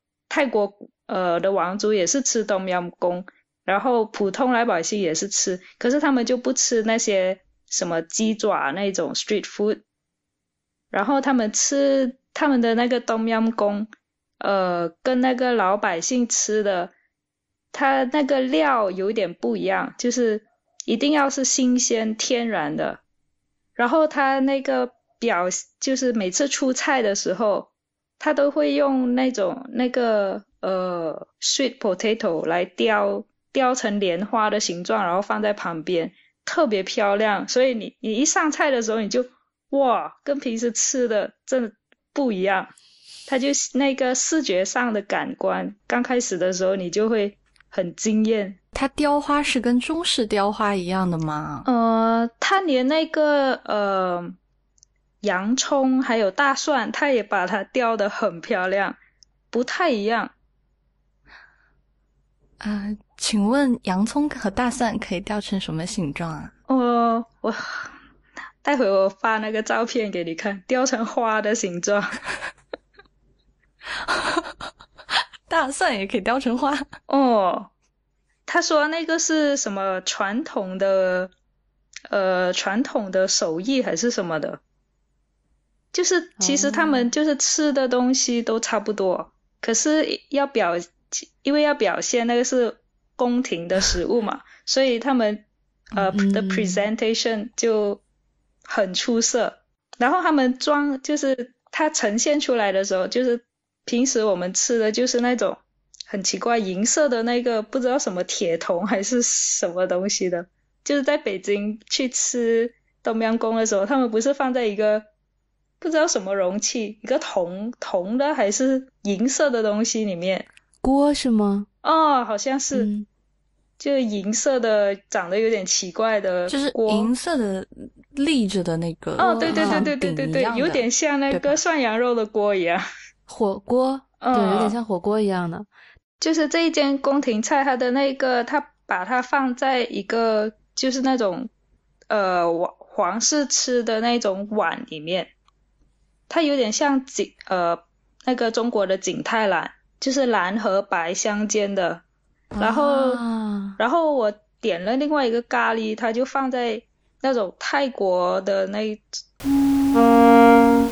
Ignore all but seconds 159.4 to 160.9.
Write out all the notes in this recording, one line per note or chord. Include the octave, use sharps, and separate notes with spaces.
C#4
A#3